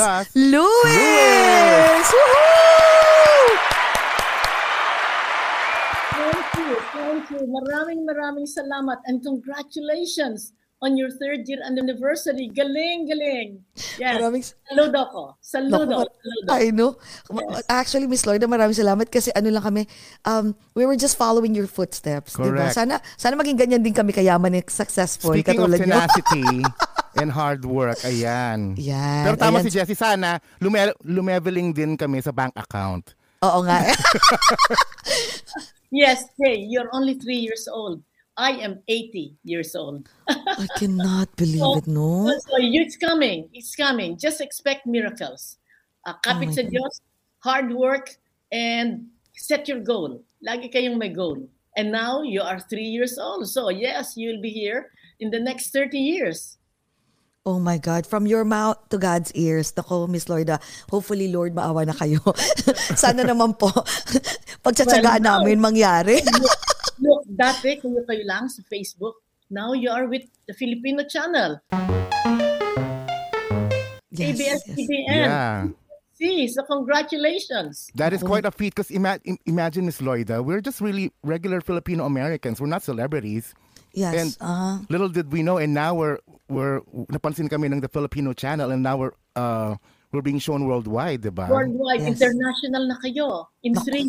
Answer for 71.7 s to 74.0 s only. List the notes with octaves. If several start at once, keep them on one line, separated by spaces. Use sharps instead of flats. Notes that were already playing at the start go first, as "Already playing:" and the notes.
F#3
F#2
G#5
A#3
D5
G#4
C3
F5
A4
G#2
C5